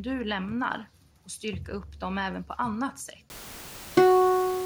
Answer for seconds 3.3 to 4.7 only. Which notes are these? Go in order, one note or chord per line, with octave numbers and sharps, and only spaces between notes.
F#4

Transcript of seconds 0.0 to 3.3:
du lämnar och styrka upp dem även på annat sätt.